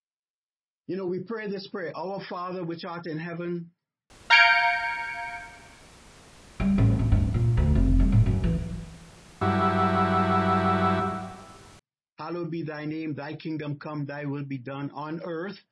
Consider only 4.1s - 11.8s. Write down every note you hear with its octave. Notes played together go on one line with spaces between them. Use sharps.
F5 A#5 G6 G#6 C#7 D7
G3
A1
D1
G2
A#2
D2
F1
G3
A2
F#2
E3
G2 F#3 E4